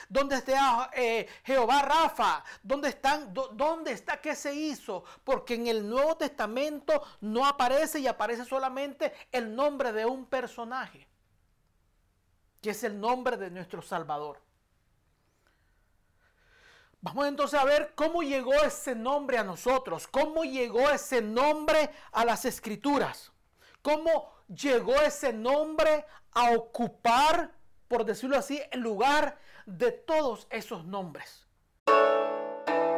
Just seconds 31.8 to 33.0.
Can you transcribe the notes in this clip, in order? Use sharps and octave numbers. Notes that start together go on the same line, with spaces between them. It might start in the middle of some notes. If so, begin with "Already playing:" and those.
E3 A3 D4 A4 C#5
E3 A3 D4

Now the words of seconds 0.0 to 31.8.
¿Dónde está eh, Jehová Rafa? ¿Dónde están? ¿Dónde está? ¿Qué se hizo? Porque en el Nuevo Testamento no aparece y aparece solamente el nombre de un personaje, que es el nombre de nuestro Salvador. Vamos entonces a ver cómo llegó ese nombre a nosotros, cómo llegó ese nombre a las escrituras, cómo llegó ese nombre a ocupar, por decirlo así, el lugar de todos esos nombres.